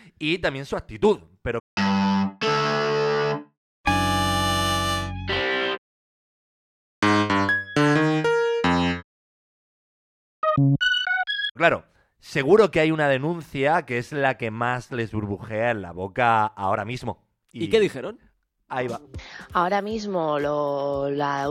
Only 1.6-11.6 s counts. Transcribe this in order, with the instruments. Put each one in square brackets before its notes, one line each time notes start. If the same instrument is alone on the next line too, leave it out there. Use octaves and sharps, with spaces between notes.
[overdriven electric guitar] G2
D3 A3
[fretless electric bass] F#1 F#2 D4 [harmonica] E3 D5 [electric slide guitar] G#5
[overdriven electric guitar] G3 C5
[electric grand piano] G#2
G2
G#6
D3
D#3
A#4
F2
[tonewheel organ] D#5
C#3
F#6
F#5
G#6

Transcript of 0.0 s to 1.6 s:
y también su actitud. Pero